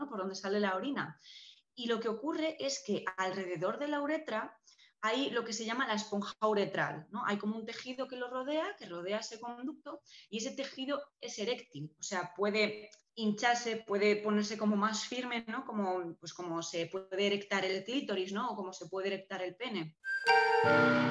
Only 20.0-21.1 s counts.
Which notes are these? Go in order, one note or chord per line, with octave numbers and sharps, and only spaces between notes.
G6
A4 A#4 G5 A#5 G6
B2 D#3 D5 F6 F#6